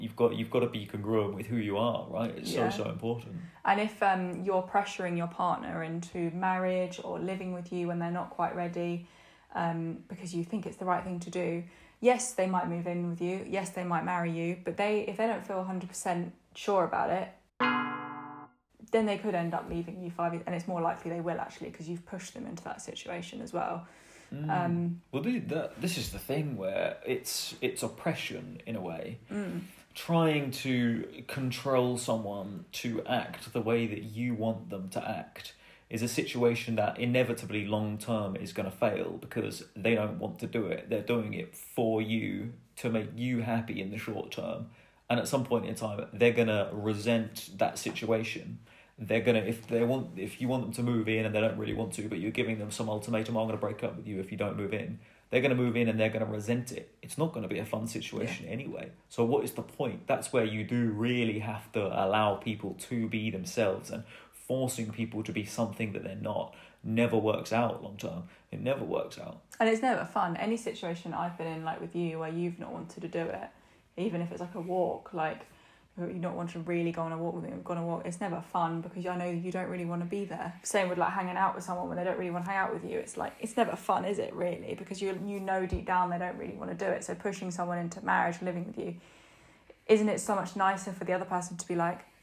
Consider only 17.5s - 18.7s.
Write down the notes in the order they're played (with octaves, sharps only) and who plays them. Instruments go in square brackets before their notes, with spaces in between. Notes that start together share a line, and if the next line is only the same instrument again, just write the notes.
[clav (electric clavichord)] B2 D3 G#4 [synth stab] B3 C6 F6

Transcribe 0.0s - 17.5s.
You've got you've got to be congruent with who you are, right? It's Yeah. so so important. And if um, you're pressuring your partner into marriage or living with you when they're not quite ready, um, because you think it's the right thing to do, yes, they might move in with you. Yes, they might marry you. But they, if they don't feel hundred percent sure about it,